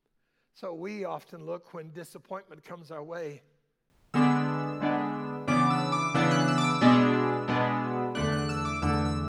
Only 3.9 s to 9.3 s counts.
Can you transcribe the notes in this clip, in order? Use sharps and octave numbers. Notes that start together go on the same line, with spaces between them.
D3 G#3 B3 D4 E6
D3 G#3 B3 D4
C#3 E3 B3 D4 D6
E6
D6
C#3 E3 B3 D4 E6
F#6
E6
D6
E6
B2 G#3 B3 D4
B2 G#3 B3 D4
E2 D3 A3 D4 F#6
F#6
E6
D6
E2 D3 A3 D4 E6
E6